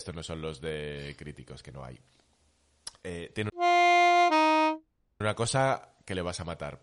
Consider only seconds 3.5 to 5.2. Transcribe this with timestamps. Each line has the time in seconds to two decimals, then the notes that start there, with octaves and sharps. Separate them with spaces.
3.55 F4
4.30 D#4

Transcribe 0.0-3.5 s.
Estos no son los de críticos, que no hay. Eh, tiene